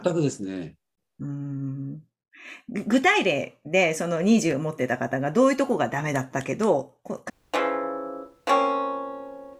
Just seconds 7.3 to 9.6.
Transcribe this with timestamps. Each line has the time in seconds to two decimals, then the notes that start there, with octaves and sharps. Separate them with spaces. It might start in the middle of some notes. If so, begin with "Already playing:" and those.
7.54 C#3 E3 F3
8.47 F3 A#3 C4 C#4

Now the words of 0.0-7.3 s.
全くですね。うーんぐ 具体例で、その20持ってた方がどういうとこがダメだったけど、